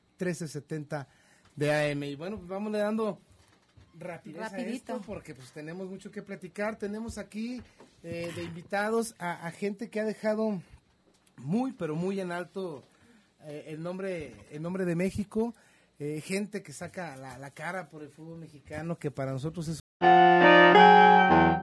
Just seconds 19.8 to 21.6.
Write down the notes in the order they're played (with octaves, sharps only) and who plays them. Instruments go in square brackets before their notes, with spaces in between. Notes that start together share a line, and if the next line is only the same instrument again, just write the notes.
[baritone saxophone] F3 [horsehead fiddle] F#5
[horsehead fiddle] D#4 D5
[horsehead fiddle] F#3 G5 [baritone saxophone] G#4
[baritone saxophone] E2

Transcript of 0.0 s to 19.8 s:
1370 de AM. Y bueno, pues vamos le dando rapidez Rapidito. a esto porque pues tenemos mucho que platicar. Tenemos aquí eh, de invitados a, a gente que ha dejado muy, pero muy en alto eh, el nombre el nombre de México. eh, gente que saca la, la cara por el fútbol mexicano, que para nosotros es